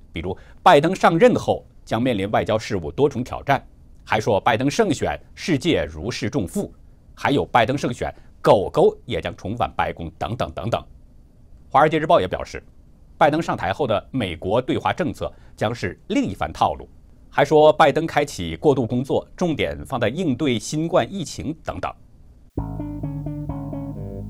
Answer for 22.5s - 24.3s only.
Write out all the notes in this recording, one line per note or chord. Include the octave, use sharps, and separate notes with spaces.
G#1 C#4
D4
D3 C#4
D4
G#1 C#4
C#4
G2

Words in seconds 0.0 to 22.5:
比如拜登上任后将面临外交事务多重挑战，还说拜登胜选世界如释重负，还有拜登胜选狗狗也将重返白宫等等等等。《华尔街日报》也表示，拜登上台后的美国对华政策将是另一番套路。还说拜登开启过渡工作，重点放在应对新冠疫情等等。